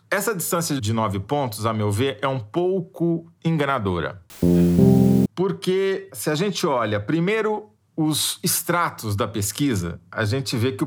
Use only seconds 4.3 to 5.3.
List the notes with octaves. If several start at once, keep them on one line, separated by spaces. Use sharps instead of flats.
F2
C3 G3